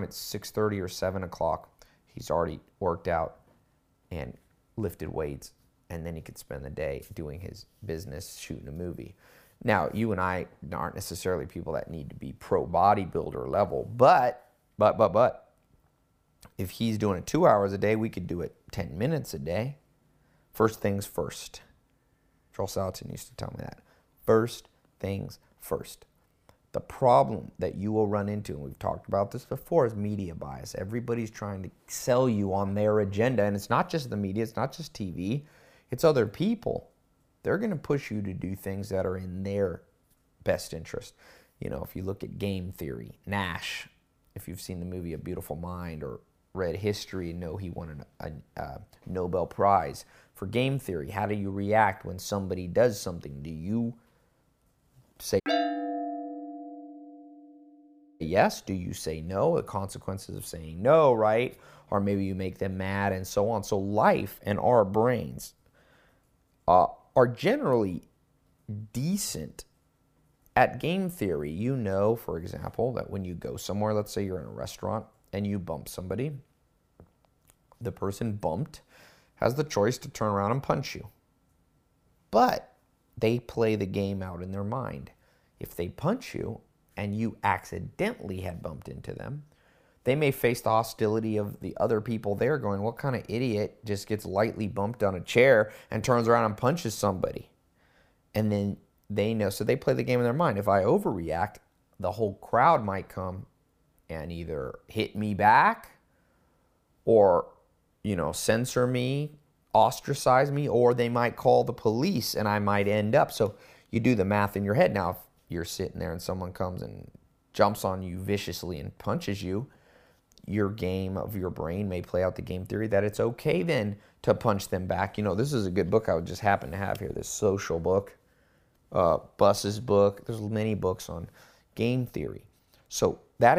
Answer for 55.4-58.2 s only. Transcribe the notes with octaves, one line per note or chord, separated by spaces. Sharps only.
D4 D#4 B4 E5 F5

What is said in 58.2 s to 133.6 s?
yes? Do you say no? The consequences of saying no, right? Or maybe you make them mad and so on. So life and our brains uh, are generally decent at game theory. You know, for example, that when you go somewhere, let's say you're in a restaurant and you bump somebody, the person bumped has the choice to turn around and punch you. But they play the game out in their mind. If they punch you and you accidentally had bumped into them, they may face the hostility of the other people there going, What kind of idiot just gets lightly bumped on a chair and turns around and punches somebody? And then they know. So they play the game in their mind. If I overreact, the whole crowd might come and either hit me back or, you know, censor me, ostracize me, or they might call the police and I might end up. So you do the math in your head. Now, you're sitting there and someone comes and jumps on you viciously and punches you, your game of your brain may play out the game theory that it's okay then to punch them back. You know, this is a good book I would just happen to have here, this social book, uh, Buss's book. There's many books on game theory. So that